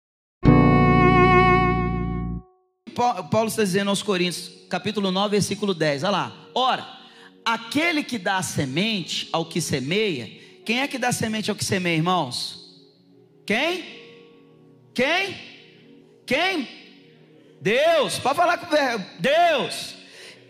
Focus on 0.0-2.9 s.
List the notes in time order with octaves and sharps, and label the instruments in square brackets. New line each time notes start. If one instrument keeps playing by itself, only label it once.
[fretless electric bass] A#1 D3 B3 [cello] F#4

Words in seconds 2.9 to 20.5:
Paulo está dizendo aos Coríntios, capítulo 9, versículo 10. Olha lá. Ora, aquele que dá semente ao que semeia, quem é que dá semente ao que semeia, irmãos? Quem? Quem? Quem? Deus. Para falar com Deus.